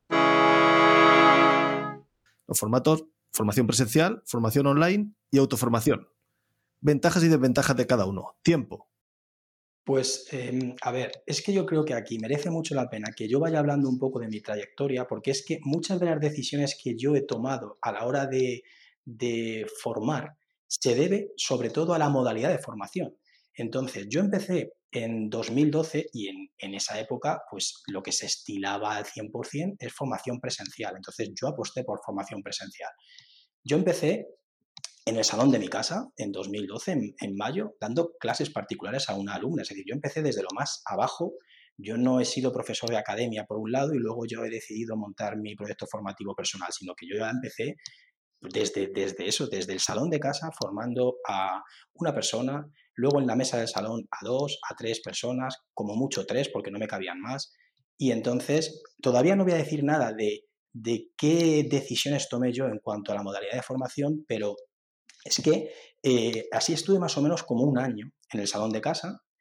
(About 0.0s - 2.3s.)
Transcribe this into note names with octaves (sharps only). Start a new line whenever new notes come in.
C#3 E3 G#3 C#4 E4 G#4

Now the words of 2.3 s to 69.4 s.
Los formatos formación presencial, formación online y autoformación ventajas y desventajas de cada uno. Tiempo. Pues, em, a ver, es que yo creo que aquí merece mucho la pena que yo vaya hablando un poco de mi trayectoria, porque es que muchas de las decisiones que yo he tomado a la hora de, formar se debe sobre todo a la modalidad de formación. Entonces, yo empecé en 2012 y en, en, esa época, pues lo que se estilaba al 100% es formación presencial. Entonces, yo aposté por formación presencial. Yo empecé en el salón de mi casa en 2012, en, mayo, dando clases particulares a una alumna. Es decir, yo empecé desde lo más abajo yo no he sido profesor de academia por un lado y luego yo he decidido montar mi proyecto formativo personal, sino que yo ya empecé desde, desde eso, desde el salón de casa, formando a una persona, luego en la mesa del salón a dos, a tres personas, como mucho tres, porque no me cabían más. Y entonces, todavía no voy a decir nada de, qué decisiones tomé yo en cuanto a la modalidad de formación, pero es que eh, así estuve más o menos como un año en el salón de casa.